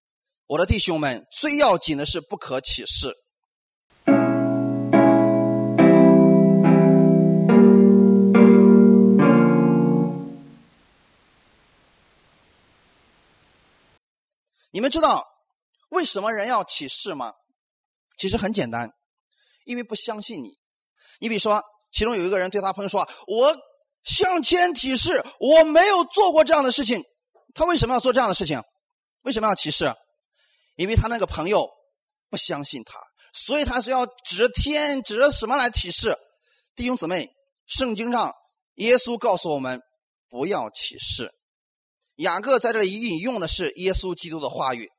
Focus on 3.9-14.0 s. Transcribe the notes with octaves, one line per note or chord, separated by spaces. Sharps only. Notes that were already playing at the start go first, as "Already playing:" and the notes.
B2 G#3 C#4 E4
B2 G#3 C#4 E4
E3 G3 C4 E4
E3 G3 C4 E4
A#2 G3 A#3
A#2 G3 A#3
D3 F3 A#3 C#4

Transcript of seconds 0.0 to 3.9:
我的弟兄们，最要紧的是不可起誓。